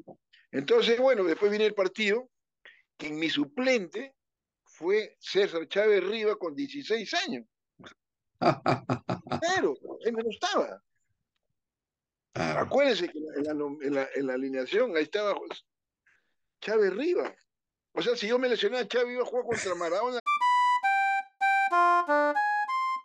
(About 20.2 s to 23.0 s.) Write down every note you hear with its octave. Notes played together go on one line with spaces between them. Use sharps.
D6
B5
G5
G5
F4
D4
G#5
C6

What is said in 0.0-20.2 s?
¿no? Entonces, bueno, después viene el partido, que en mi suplente fue César Chávez Riva con 16 años. claro, él me gustaba. Acuérdense que en la, en, la, alineación ahí estaba Chávez Riva. O sea, si yo me lesionaba a Chávez iba a jugar contra Maradona